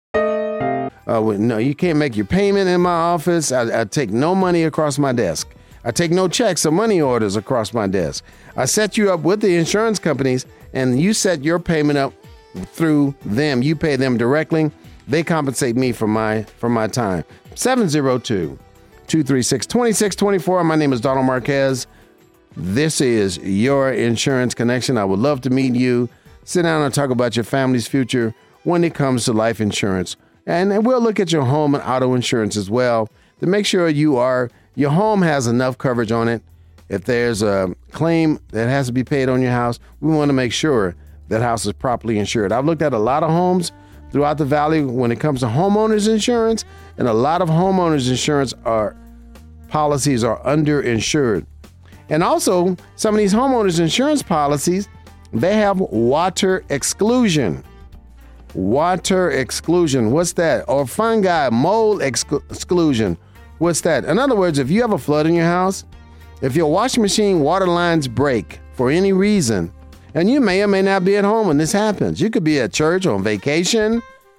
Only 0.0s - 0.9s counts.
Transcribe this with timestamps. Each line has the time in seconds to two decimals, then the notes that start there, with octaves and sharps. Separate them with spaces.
0.14 A3 D#5
0.60 C3 F5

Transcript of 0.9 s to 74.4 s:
Uh, no, you can't make your payment in my office. I, I take no money across my desk. I take no checks or money orders across my desk. I set you up with the insurance companies, and you set your payment up through them. You pay them directly. They compensate me for my for my time. 702 236 2624. My name is Donald Marquez. This is your insurance connection. I would love to meet you. Sit down and talk about your family's future when it comes to life insurance. And we'll look at your home and auto insurance as well to make sure you are your home has enough coverage on it. If there's a claim that has to be paid on your house, we want to make sure that house is properly insured. I've looked at a lot of homes throughout the valley when it comes to homeowners insurance, and a lot of homeowners insurance are policies are underinsured. And also, some of these homeowners insurance policies, they have water exclusion. Water exclusion, what's that? Or fungi, mold exclusion. What's that? In other words, if you have a flood in your house, if your washing machine water lines break for any reason, and you may or may not be at home when this happens. You could be at church or on vacation,